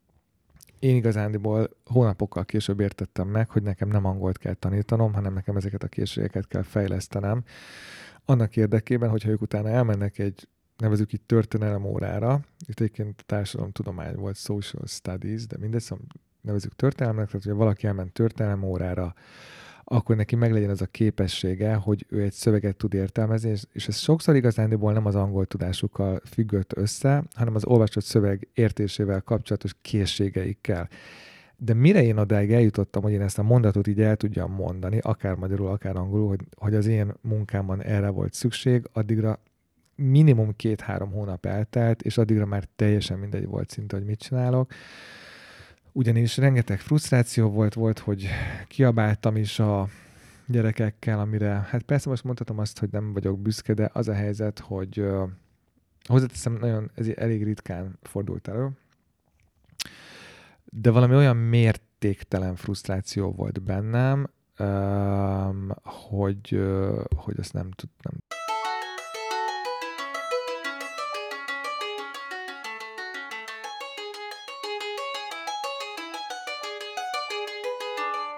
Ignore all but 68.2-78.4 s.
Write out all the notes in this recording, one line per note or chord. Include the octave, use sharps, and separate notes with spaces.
E5
A4
F#4
G#5
E5
A4
F#4
G#5
B4
E4
C#4
E5
B4
E4
C#4
E5
D5
G#4
C#4
C#4
D5
G#4
C#4
C#4
F#4
C#4
A3
A3
F#4
C#4
A3
A3
G#5
C#5
G#4
G#4
G#5
C#5
G#4
G#4
C#5
G#4
E4
G#5
C#5
G#4
E4
G#5
F#5
D5
G#4
G#4
F#5
D5
G#4
G#4
B4
G#4
D4
D5